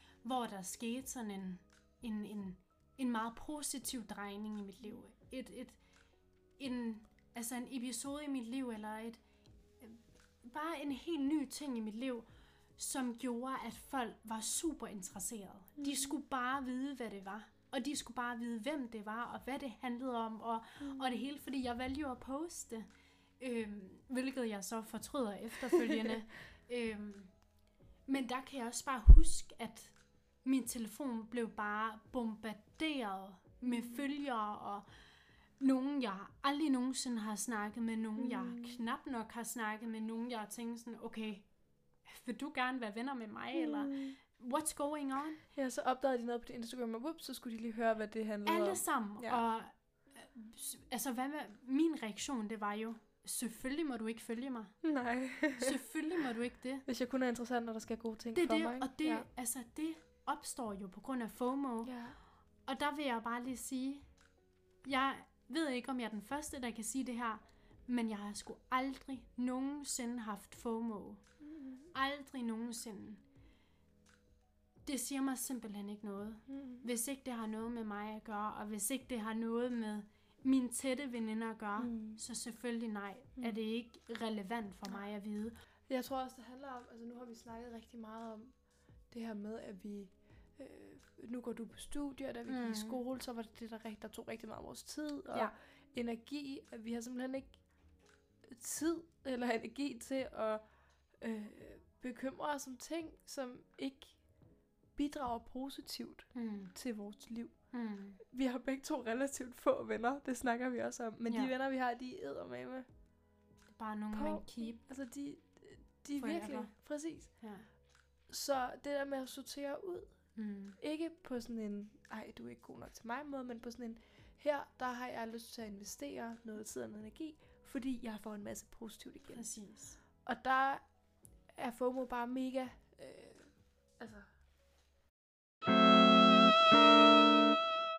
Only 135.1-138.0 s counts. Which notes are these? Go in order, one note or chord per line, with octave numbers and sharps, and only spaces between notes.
F#3 A3 C4 E5
A3 D4 A#4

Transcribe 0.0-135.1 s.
hvor der skete sådan en, en, en, en meget positiv drejning i mit liv. Et, et, en, altså en episode i mit liv, eller et, bare en helt ny ting i mit liv, som gjorde, at folk var super interesserede. Mm. De skulle bare vide, hvad det var. Og de skulle bare vide, hvem det var, og hvad det handlede om, og, mm. og det hele, fordi jeg valgte jo at poste, øhm, hvilket jeg så fortryder efterfølgende. øhm, men der kan jeg også bare huske, at min telefon blev bare bombarderet med følgere, og nogen, jeg aldrig nogensinde har snakket med, nogen, jeg knap nok har snakket med, nogen, jeg tænkte sådan, okay, vil du gerne være venner med mig, mm. eller what's going on? Ja, så opdagede de noget på dit Instagram, og whoops, så skulle de lige høre, hvad det handlede Alle om. sammen. Ja. Og øh, altså, hvad med, min reaktion, det var jo, selvfølgelig må du ikke følge mig. Nej. Selvfølgelig må du ikke det. Hvis jeg kun er interessant, når der skal gode ting Det er for det, mig. ikke? og det, ja. altså, det opstår jo på grund af FOMO. ja. Og der vil jeg bare lige sige, jeg ved ikke, om jeg er den første, der kan sige det her, men jeg har sgu aldrig nogensinde haft FOMO. Mm. Aldrig nogensinde. Det siger mig simpelthen ikke noget. Mm. Hvis ikke det har noget med mig at gøre, og hvis ikke det har noget med mine tætte veninder at gøre, Mm. så selvfølgelig nej, mm. er det ikke relevant for mig at vide. Jeg tror også, det handler om, altså nu har vi snakket rigtig meget om det her med, at vi, øh, nu går du på studier, da vi mm. gik i Mm. skole, så var det det, der, der tog rigtig meget af vores tid og Ja. energi, at vi har simpelthen ikke tid eller energi til at øh, bekymre os om ting, som ikke bidrager positivt Mm. til vores liv. Mm. Vi har begge to relativt få venner, det snakker vi også om, men ja. de venner, vi har, de er med med. Det er bare nogen, På- man keep. Altså, de, de er Forever. virkelig, præcis. Ja. Så det der med at sortere ud, Mm. Ikke på sådan en, ej, du er ikke god nok til mig måde, men på sådan en, her, der har jeg lyst til at investere noget tid og noget energi, fordi jeg får en masse positivt igen. Præcis. Og der er FOMO bare mega, øh, altså,